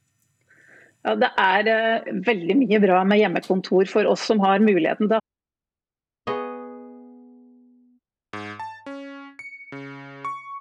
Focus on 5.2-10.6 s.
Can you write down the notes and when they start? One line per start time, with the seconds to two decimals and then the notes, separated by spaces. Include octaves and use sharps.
6.27 B3 G#4 C#5 D#5
8.33 G#2
8.60 A5
8.86 C#4
9.39 C#7
9.72 C#3
10.25 C#6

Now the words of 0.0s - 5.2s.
Ja, Det er uh, veldig mye bra med hjemmekontor for oss som har muligheten til